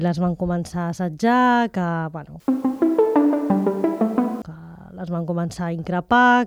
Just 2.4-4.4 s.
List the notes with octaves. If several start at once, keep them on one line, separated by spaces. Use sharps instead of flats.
C4
C4
E4
A4
D4
D4
G3
G3
E4
A3
B3